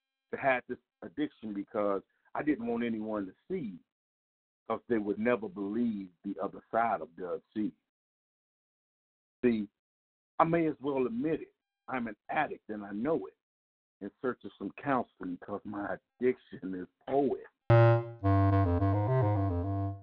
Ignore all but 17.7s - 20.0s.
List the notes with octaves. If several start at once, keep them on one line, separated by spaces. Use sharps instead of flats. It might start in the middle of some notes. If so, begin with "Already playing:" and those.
Already playing: A#2
G2
G2
F2
G2
G#2
C3
G#2
G2
F2
G2